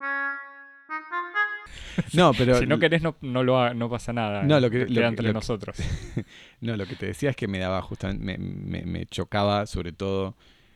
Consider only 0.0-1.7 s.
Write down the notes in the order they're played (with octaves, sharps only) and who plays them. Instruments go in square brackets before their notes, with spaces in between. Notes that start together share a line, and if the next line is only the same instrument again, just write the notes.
[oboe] C#4
D#4
F4
G#4